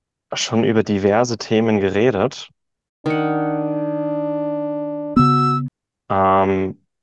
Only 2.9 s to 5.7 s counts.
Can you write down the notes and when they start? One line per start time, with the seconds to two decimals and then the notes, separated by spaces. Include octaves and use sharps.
3.06 D#3 D4 F#5
5.17 C#3 B3 F#4 E6